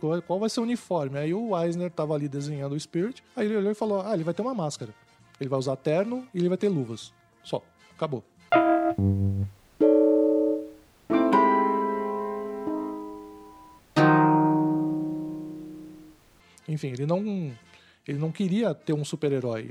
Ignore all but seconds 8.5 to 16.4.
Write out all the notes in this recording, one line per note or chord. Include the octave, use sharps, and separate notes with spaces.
E4 D#5 F5
G2
D#4 A4 C#5 D5
A3 C4 D#4 E4 D6
G#3 G4 G5 B5 C6
D#4
D#3 F3 F#3 D#4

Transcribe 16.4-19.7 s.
Enfim, ele não ele não queria ter um super-herói.